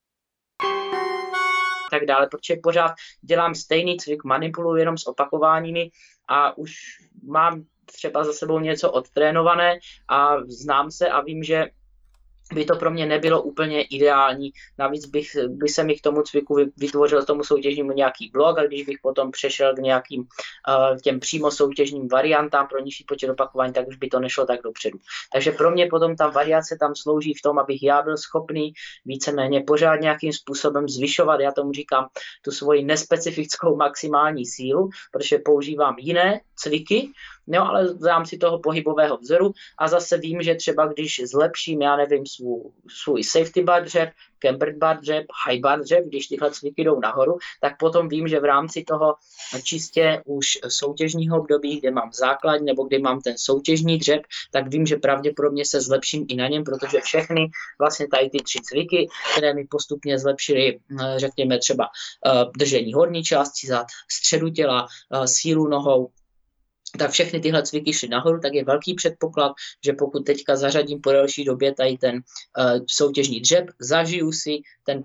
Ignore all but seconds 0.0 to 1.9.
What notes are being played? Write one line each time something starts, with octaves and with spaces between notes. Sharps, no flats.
G4 C6 C#6
F#4 C6
F#5 C#6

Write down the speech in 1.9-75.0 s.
tak dále, protože pořád dělám stejný cvik, manipuluji jenom s opakováními a už mám třeba za sebou něco odtrénované a znám se a vím, že by to pro mě nebylo úplně ideální. Navíc bych, by se mi k tomu cviku vytvořil tomu soutěžnímu nějaký blog, a když bych potom přešel k nějakým uh, těm přímo soutěžním variantám pro nižší počet opakování, tak už by to nešlo tak dopředu. Takže pro mě potom ta variace tam slouží v tom, abych já byl schopný víceméně pořád nějakým způsobem zvyšovat, já tomu říkám, tu svoji nespecifickou maximální sílu, protože používám jiné cviky, No, ale v rámci toho pohybového vzoru. A zase vím, že třeba když zlepším, já nevím, svůj, svůj safety bar dřep, cambered bar dřep, high bar dřep, když tyhle cviky jdou nahoru, tak potom vím, že v rámci toho čistě už soutěžního období, kde mám základ nebo kde mám ten soutěžní dřep, tak vím, že pravděpodobně se zlepším i na něm, protože všechny vlastně tady ty tři cviky, které mi postupně zlepšily, řekněme třeba eh, držení horní části zad, středu těla, eh, sílu nohou, tak všechny tyhle cviky šly nahoru, tak je velký předpoklad, že pokud teďka zařadím po delší době tady ten uh, soutěžní dřep, zažiju si ten